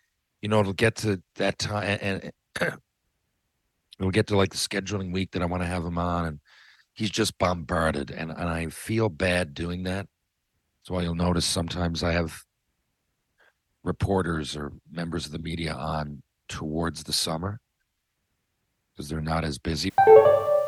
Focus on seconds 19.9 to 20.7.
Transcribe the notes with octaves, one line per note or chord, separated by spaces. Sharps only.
G5
A4
C#5
D5